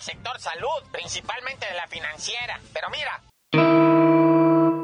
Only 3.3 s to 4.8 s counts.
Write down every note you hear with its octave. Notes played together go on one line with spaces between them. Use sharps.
D#3 E4